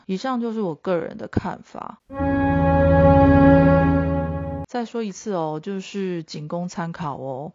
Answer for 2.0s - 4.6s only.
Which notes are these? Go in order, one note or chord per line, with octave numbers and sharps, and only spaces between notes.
G1 E2 C#4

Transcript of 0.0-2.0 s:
以上就是我个人的看法。